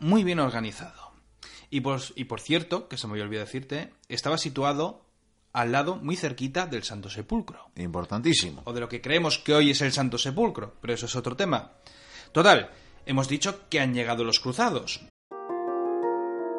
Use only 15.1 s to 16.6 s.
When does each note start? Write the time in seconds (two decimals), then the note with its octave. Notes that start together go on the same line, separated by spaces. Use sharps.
15.31 A#3 G4
15.49 F4
15.67 C#4 G4
15.85 G#4
16.03 A#3 A#4
16.39 E4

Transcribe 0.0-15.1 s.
muy bien organizado. Y por, y por cierto, que se me había olvidado decirte, estaba situado al lado, muy cerquita del Santo Sepulcro. Importantísimo. O de lo que creemos que hoy es el Santo Sepulcro, pero eso es otro tema. Total, hemos dicho que han llegado los cruzados.